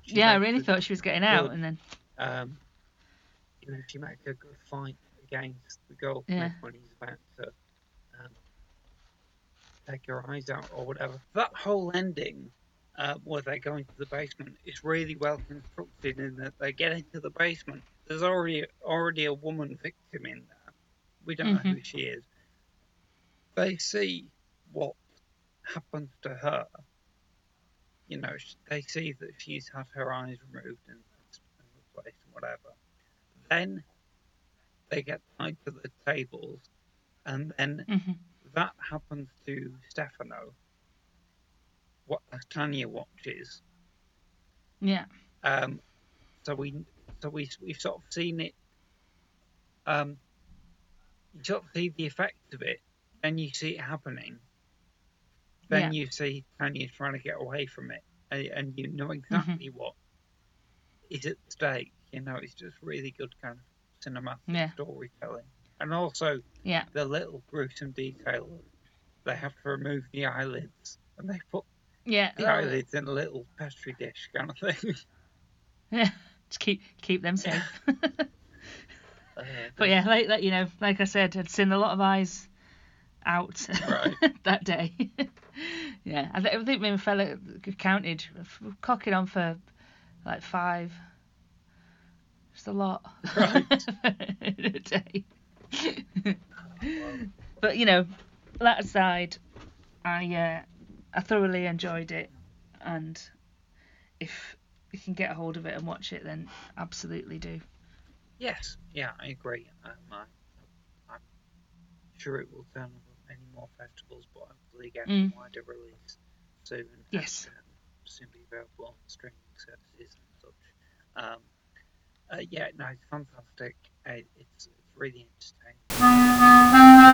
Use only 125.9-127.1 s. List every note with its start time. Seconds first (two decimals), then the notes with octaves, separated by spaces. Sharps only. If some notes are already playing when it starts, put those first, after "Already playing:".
126.00 B3
126.37 B3
126.73 C4
126.97 C4